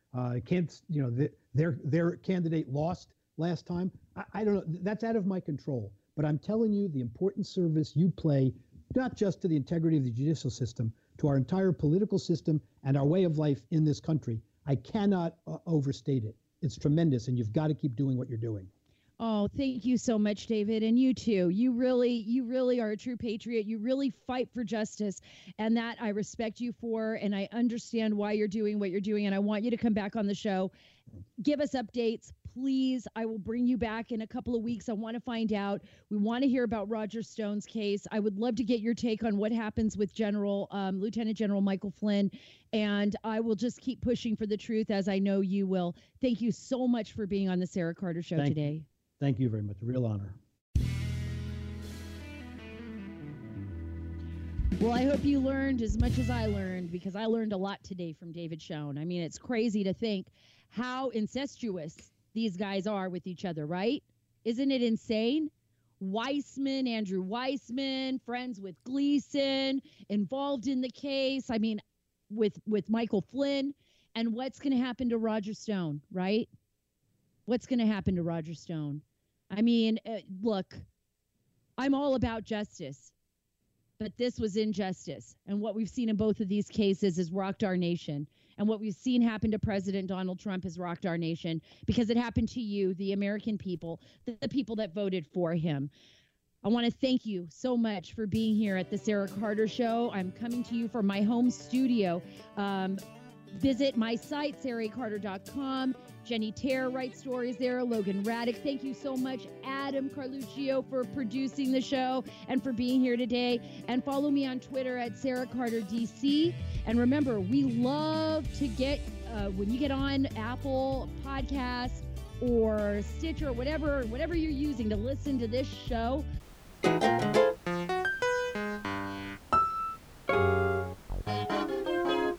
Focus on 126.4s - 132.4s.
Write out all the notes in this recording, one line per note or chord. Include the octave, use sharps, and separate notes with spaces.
E3 D#4 F#4 G#4
A#2 A#4 F5 G5
D3 G#3
E4 G#4 A4 C5 F5
F3
F#4
G6
B4
G#3
G2
E6
F#2 G4 G#4 C#5 F5
F#1
G#2 G3 G#3 F#5
G3 D4 E4 F#4
C4 G4
D#4 F4 C5
C#4 D#4 G#4